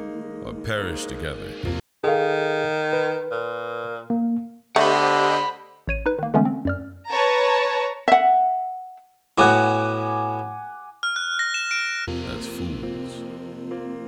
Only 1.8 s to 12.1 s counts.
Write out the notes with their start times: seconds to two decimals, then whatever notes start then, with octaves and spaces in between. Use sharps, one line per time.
2.04 D#3 G#4 A4 F5
2.93 B4
3.31 A#2
4.10 A#3
4.76 D3 A3 G4 C5 D#5 F#5 B5
5.87 A1 C#5 D#7
6.06 D#4 B4
6.19 D#3 A#3
6.34 D3 E3 G#3 A3 B3 C#4
6.45 C4
6.65 F#2 D5 F6
7.08 B4 C#5 A5 A#5
8.08 E5 F#5
9.38 A2 B3 F#4 F#5 G#5 D6
11.03 F6
11.16 F#6
11.39 A#6
11.54 E7
11.71 D7